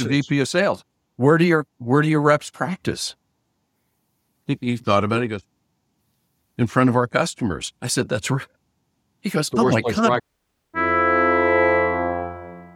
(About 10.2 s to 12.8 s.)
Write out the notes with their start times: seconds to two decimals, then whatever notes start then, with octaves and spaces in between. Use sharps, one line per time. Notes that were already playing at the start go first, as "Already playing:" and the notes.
10.76 F2 E4